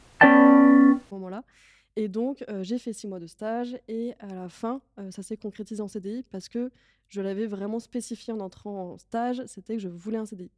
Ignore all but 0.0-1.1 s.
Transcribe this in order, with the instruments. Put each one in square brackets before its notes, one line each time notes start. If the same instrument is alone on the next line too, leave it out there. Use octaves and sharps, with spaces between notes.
[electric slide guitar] B3 C#4 B4 D5 G5 A5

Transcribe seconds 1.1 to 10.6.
moment-là. Et donc, euh, j'ai fait six mois de stage. Et à la fin, euh, ça s'est concrétisé en CDI parce que je l'avais vraiment spécifié en entrant en stage. C'était que je voulais un CDI.